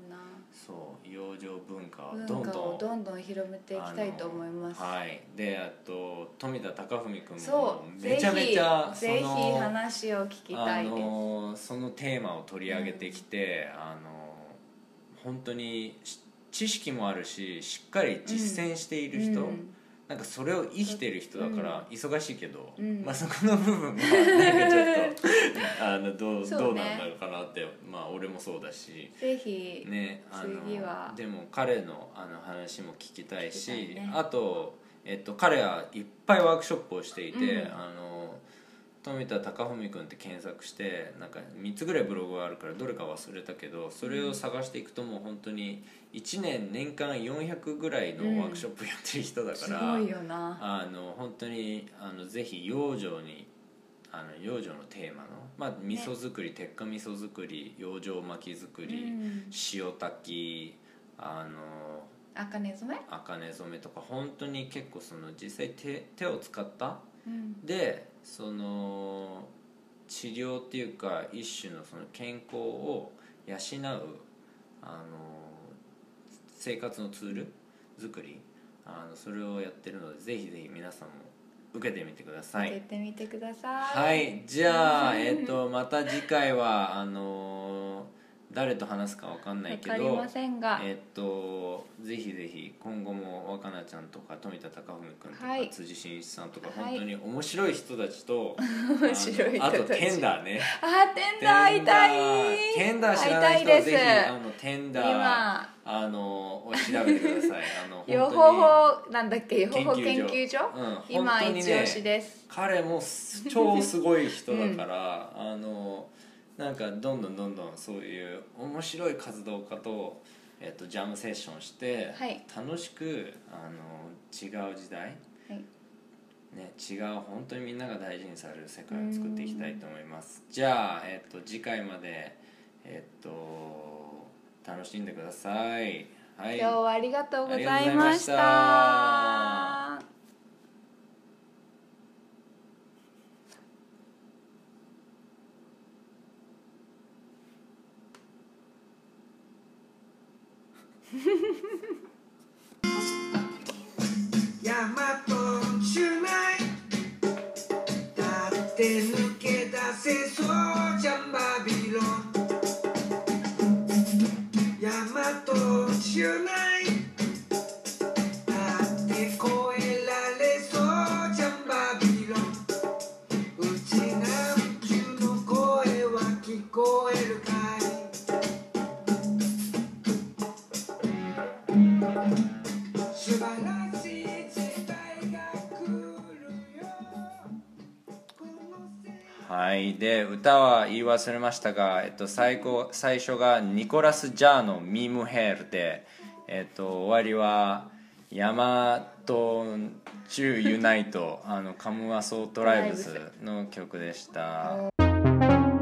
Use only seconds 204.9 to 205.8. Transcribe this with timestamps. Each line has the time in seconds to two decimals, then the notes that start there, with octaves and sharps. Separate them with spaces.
204.99 F2 D#4
205.24 C3
205.41 C4
205.49 F2 C#4